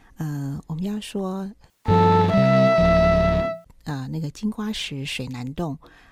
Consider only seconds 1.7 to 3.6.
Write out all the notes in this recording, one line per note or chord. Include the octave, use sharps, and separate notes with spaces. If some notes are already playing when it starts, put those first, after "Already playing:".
G2 F3 A4
C3 G3 E5
D1 F3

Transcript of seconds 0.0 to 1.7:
呃，我们要说，